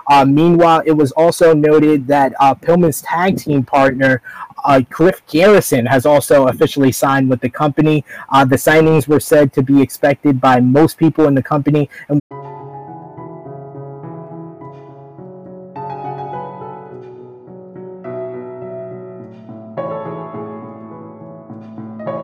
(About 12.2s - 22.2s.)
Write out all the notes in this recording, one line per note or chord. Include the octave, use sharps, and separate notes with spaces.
C#3 B5
A5
C#3 G#5
G#5
E3 F#5
G#5
E3 B5
C#3
C#3
E3
E3
C#3 B5
C#3
F#3
F#3
C#3 A5
G#5
C#3 F#5
G#5
F#3 B4
F#3 A4
B2 G#4
B2
F#3
F#3
B2 E5
B2
F#3 E5
F#3
A2
A2
E3 C#5
A4
E3 G#4
A2 G#4
A2
E3 B4
E3
A2
A2
D#5
E3 C#5